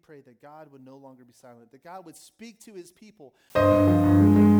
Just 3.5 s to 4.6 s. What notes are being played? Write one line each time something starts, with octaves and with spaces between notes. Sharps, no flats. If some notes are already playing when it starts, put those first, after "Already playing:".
G2 C5 D#5
G2
F3
G2
G#3
G#3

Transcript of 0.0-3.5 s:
prayed that God would no longer be silent, that God would speak to his people